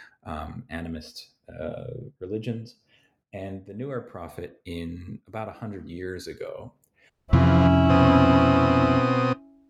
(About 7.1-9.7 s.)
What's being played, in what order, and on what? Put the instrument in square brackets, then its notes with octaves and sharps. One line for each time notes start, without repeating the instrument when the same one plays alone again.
[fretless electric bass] F2 C3 [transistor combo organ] E3 F3 [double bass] C#4 E4
[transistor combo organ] B2 C4 D#6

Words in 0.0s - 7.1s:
um, animist uh, religions. And the Nuer prophet, in about 100 years ago,